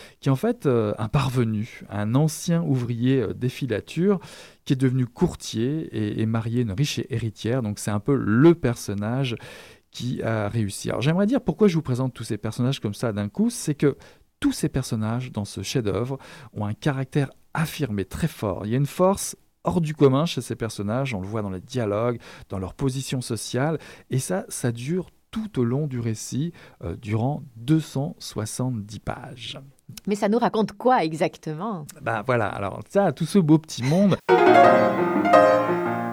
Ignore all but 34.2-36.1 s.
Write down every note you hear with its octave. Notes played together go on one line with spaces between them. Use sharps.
F3 F#4 A#4
F4 G#4
A#2 D#4 F#4
C#5 F5
C2 C5 D#5
C2
F3
G#2
F5
A#1 C5 D#5
A#1
F3
A#2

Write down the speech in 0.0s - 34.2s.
qui est en fait euh, un parvenu, un ancien ouvrier euh, défilature qui est devenu courtier et, et marié une riche héritière. Donc c'est un peu le personnage qui a réussi. Alors j'aimerais dire pourquoi je vous présente tous ces personnages comme ça d'un coup, c'est que tous ces personnages dans ce chef-d'œuvre ont un caractère affirmé très fort. Il y a une force hors du commun chez ces personnages, on le voit dans les dialogues, dans leur position sociale, et ça, ça dure tout au long du récit, euh, durant 270 pages. Mais ça nous raconte quoi exactement? Ben voilà, alors ça, tout ce beau petit monde.